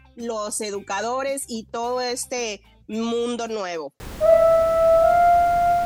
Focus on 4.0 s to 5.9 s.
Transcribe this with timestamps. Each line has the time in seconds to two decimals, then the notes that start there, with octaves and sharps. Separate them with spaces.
4.20 D#5
4.25 E5
5.02 F5